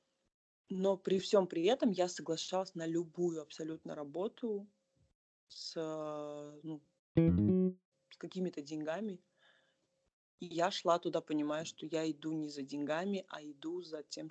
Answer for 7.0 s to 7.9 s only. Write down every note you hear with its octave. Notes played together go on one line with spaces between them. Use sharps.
E3
F2
G#2
F#3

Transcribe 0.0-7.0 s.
Но при всем при этом я соглашалась на любую абсолютно работу с, ну,